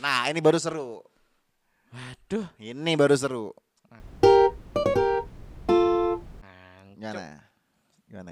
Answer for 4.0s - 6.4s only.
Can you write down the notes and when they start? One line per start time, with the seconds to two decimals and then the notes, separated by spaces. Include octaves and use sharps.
4.23 G4 A#4
4.76 D5
4.86 C#5
4.95 G4 A#4
5.69 F4 A4